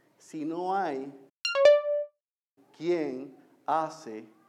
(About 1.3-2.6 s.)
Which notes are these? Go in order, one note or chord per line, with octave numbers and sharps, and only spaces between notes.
F6
C#5
D5